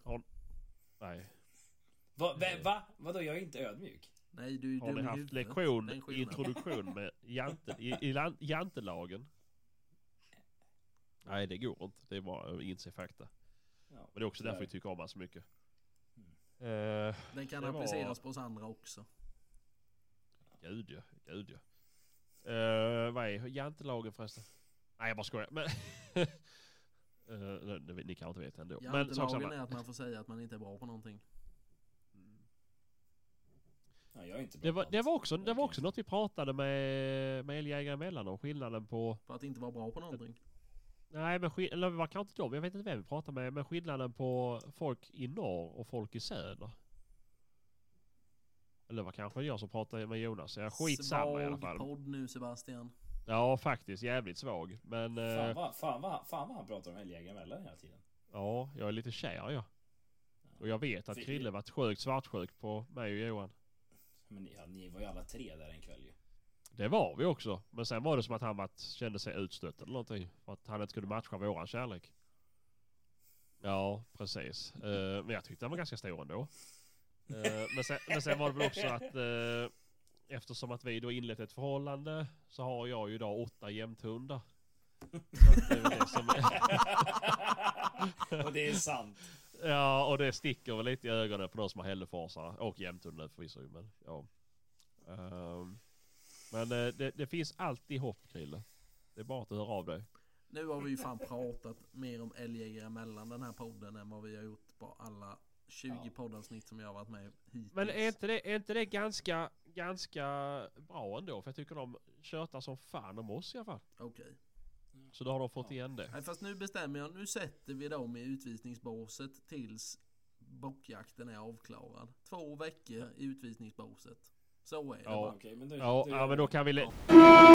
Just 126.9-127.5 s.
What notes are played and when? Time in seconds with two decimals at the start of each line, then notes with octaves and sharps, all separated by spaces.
127.13 E4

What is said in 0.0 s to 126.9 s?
Va? Nej. Va? va? Vadå, jag är inte ödmjuk? Nej, du är Har ni haft huvudet. lektion, introduktion med jante, i, i jantelagen? Nej det går inte. Det är bara att inse fakta. Ja, Men det är också därför vi tycker om honom så mycket. Mm. Eh, Den kan Det var- appliceras på oss andra också. gud ja, gud ja. Uh, vad är jantelagen förresten? Nej jag bara skojar. Men Eh, ni, kanske inte vet ändå. Men Jantelagen samma. är att man får säga att man inte är bra på någonting. Ja, jag är inte bra Det var, det var, också, det var också något vi pratade med, med älgjägare emellan om. Skillnaden på... För att inte vara bra på någonting. Nej men skill- eller det var kanske inte dem, jag vet inte vem vi pratade med. Men skillnaden på folk i norr och folk i söder. Eller var kanske jag som pratade med Jonas. Ja, skitsamma i alla Svag fall. podd nu Sebastian. Ja faktiskt, jävligt svag. Men Fan eh, vad, fan, vad, fan vad han pratar om älgjägare emellan hela tiden. ja, jag är lite kär jag. Och jag vet att Krille varit sjukt svartsjuk på mig och Johan. Men ni, ja, ni var ju alla tre där en kväll ju. Det var vi också. Men sen var det som att han varit, kände sig utstött eller någonting. För att han inte skulle matcha våran kärlek. Ja, precis. Eh, men jag tyckte han var ganska stor ändå. Eh, men, sen, men sen var det väl också att eh, eftersom att vi då inlett ett förhållande så har jag ju idag åtta jämthundar. Så det är väl det som Och det är sant. Ja, och det sticker väl lite i ögonen på de som har hälleforsare. Och jämthundar förvisso men ja. Ehm, men eh, det, det finns alltid hopp Krille. Det är bara att du hör av dig. Nu har vi ju fan pratat mer om älgjägare mellan den här podden än vad vi har gjort på alla 20 Ja. poddavsnitt som jag har varit med hittills. Men är inte det, är inte det ganska, ganska bra ändå? För jag tycker de tjötar som fan om oss i alla fall. Okej. Så då har de fått igen det. Nej, fast nu bestämmer jag. Nu sätter vi dem i utvisningsbåset tills bockjakten är avklarad. Två veckor i utvisningsbåset. Så är det Ja. Okej, men då, Ja, då ja men då kan vi, Ja.